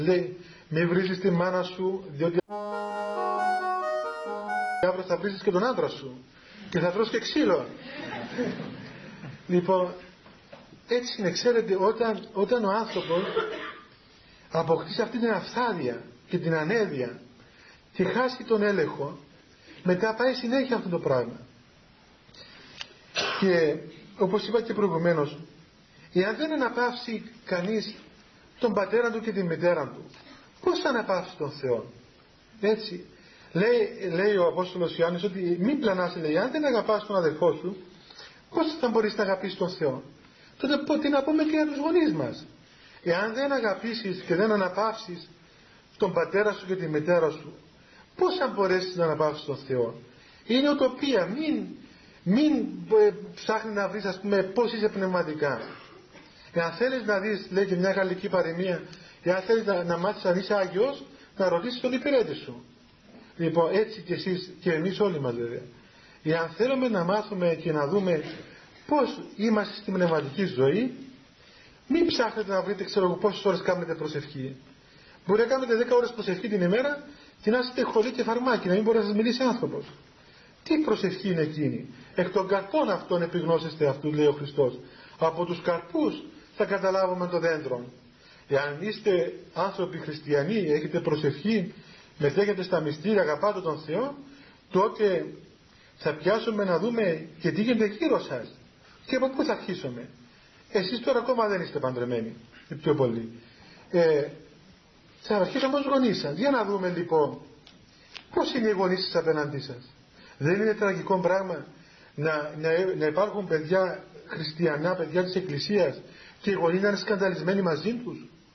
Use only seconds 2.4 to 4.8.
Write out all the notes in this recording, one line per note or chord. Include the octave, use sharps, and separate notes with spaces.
G#3
A#4
G#3
F#4
F#5
F#4
D#5
A#4
G#3
F#5